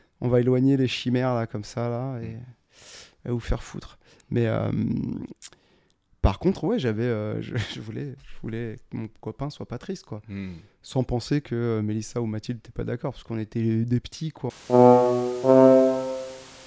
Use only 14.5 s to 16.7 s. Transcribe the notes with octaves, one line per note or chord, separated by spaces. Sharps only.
B2
C3